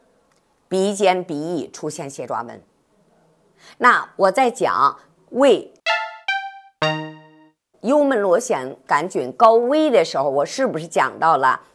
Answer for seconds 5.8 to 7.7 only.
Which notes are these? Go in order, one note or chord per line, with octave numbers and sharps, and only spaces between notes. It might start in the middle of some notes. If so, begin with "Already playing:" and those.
E5 F5 A5
G5
D#3 A#5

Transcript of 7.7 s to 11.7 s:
幽门螺旋杆菌高危的时候，我是不是讲到了